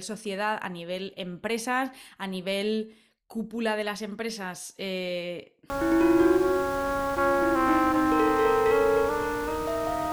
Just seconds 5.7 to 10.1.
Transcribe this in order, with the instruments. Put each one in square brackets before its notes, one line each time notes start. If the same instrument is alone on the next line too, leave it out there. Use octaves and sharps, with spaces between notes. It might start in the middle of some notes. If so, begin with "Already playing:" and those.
Already playing: [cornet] C#4
[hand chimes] E4
E4
F4
F#4
[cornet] C#4
[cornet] C#4 [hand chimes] F4
[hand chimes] E4
[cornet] C4
[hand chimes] D#4
[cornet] C4 [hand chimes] D#4
[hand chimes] A#4
A4
A4
A#4
A4
[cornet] C#4 [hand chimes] A#4
[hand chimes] A#4
[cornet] D4
[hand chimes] A#4
[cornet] D#4 [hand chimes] A#4
[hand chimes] E5
F5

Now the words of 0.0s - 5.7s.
sociedad, a nivel empresas, a nivel cúpula de las empresas, eh,